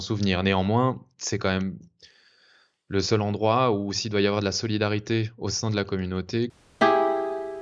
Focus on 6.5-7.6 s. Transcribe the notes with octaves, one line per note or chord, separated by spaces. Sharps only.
E4 G4 G#4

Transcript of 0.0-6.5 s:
souvenir. Néanmoins, c'est quand même le seul endroit où s'il doit y avoir de la solidarité au sein de la communauté,